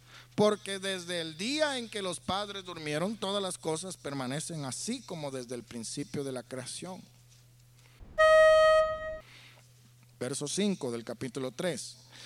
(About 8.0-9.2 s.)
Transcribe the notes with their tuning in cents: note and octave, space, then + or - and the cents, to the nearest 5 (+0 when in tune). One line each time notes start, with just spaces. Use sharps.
D#5 +20